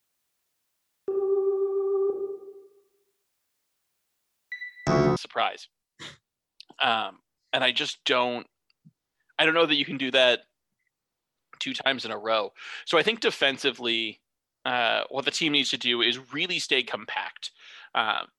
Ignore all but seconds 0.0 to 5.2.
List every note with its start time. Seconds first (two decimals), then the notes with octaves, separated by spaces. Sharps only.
1.08 G4
4.52 B6
4.87 D2 C#3 F3 C#6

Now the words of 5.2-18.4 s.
surprise. Um, and I just don't. I don't know that you can do that two times in a row. So I think defensively, uh, what the team needs to do is really stay compact. Uh,